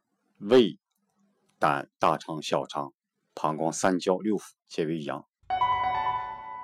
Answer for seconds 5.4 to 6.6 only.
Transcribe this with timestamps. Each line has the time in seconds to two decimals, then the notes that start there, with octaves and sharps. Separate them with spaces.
5.50 F#5
5.61 B5
5.72 B5
5.83 F#5
5.95 A5
6.06 B5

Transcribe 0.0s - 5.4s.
胃、胆、大肠、小肠、膀胱、三焦、六腑皆为阳。